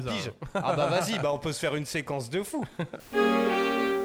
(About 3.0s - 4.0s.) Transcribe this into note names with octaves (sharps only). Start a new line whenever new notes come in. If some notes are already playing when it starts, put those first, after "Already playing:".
G3 A#3 C#4 G#4
G4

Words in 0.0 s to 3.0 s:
les ai, piges. Ah bah vas-y, bah on peut se faire une séquence de fou.